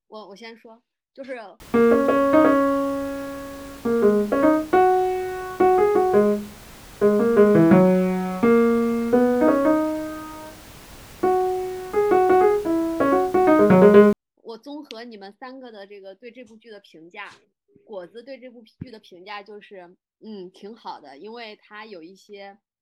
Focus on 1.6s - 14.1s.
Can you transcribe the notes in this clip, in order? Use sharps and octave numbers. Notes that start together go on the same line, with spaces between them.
A#3
C#4
C#4
D#4
C#4
A#3
G#3
C#4
D#4
F#4
F#4
G#4
F#4
G#3
G#3
A#3
G#3
E3
F#3
A#3
B3
D#4
C#4
D#4
F#4
G#4
F#4
F#4
G#4
E4
C#4
F#4
F#4
D#4
G#3
F#3
G#3
G#3